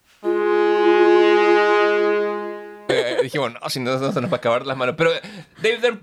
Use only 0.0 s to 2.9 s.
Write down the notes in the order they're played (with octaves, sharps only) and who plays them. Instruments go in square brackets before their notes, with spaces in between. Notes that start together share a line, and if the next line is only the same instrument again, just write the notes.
[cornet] G#3 [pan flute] F4